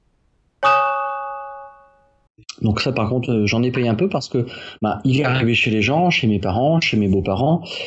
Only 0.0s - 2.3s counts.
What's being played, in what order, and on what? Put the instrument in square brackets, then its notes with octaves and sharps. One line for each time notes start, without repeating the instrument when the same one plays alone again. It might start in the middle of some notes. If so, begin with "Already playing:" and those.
[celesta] C#5 G#5 C#6 D#6 F#6 E7